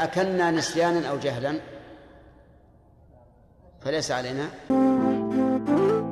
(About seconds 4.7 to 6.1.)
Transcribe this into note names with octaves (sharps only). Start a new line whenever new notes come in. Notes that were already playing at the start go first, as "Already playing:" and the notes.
Already playing: C2 C3 A3 C4 D4 G4
A2 G3 E4 G4
C4
A2 E3 C4 D4
G4
A4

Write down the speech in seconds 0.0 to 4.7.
أكلنا نسيانا أو جهلا فليس علينا